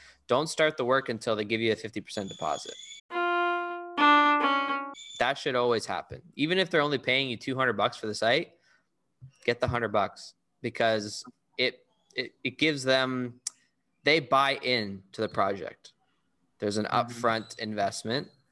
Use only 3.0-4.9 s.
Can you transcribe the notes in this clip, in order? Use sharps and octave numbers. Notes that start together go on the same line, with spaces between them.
F4
D4
C#4